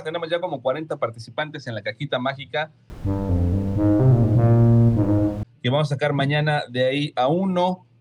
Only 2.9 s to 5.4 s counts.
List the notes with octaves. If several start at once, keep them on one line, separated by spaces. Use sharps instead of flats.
G2
F2
G2
G#2
C3
A#2
G#2
A#2
G#2
G2
G#2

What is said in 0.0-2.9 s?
Tenemos ya como 40 participantes en la cajita mágica